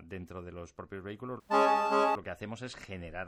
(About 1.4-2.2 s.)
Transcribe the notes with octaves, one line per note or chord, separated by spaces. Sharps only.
G#3 C#4 G#4 A5
G#3 C#4 G#4